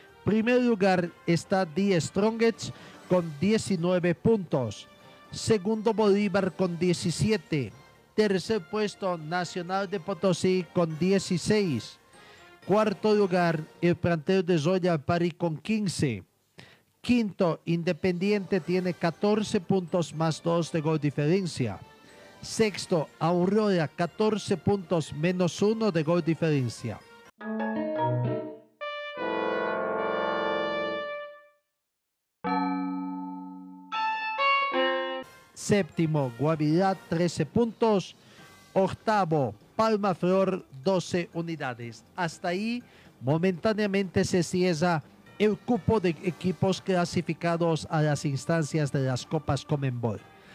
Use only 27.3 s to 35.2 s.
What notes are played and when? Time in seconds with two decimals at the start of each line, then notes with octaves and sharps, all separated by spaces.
27.41 G#3 A3
27.59 C#5 G#5 A5
27.76 D#4
27.95 B2 C#4 A#4
28.25 A3 D#4
28.81 D5
29.17 C2 F2 A2 B4
30.00 D5
32.44 F#3 C#4 A5
33.92 A5 E6 F7
34.38 C#5
34.73 C4 F4